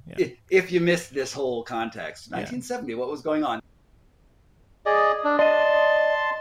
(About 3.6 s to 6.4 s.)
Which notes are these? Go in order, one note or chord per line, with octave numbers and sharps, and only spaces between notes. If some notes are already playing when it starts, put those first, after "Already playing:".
G#4 D5 D#5
D4
D5 D#5 A5 C6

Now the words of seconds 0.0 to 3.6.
Yeah. If, if, you missed this whole context, 1970, yeah. what was going on?